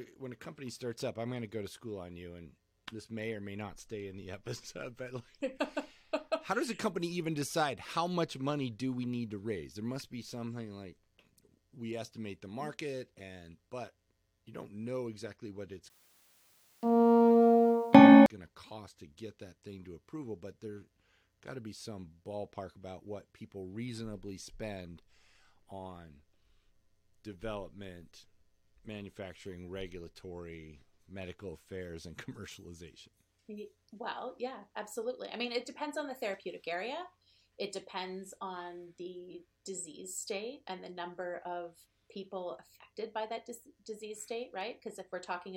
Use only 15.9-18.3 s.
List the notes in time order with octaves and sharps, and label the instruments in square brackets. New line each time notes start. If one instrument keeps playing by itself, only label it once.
[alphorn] A#3
[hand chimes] A3 G5 A5 [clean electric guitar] C#4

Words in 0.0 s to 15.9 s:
a when a company starts up, I'm going to go to school on you, and this may or may not stay in the episode. But like, how does a company even decide how much money do we need to raise? There must be something like we estimate the market, and but you don't know exactly what it's